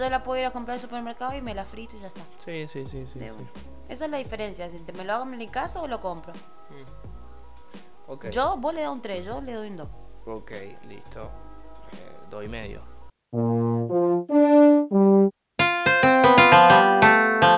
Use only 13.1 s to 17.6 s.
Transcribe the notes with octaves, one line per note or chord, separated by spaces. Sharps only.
A#2
F3
D4
G3
F4
C5
C4
B3
F4
F3
G3
A3
F3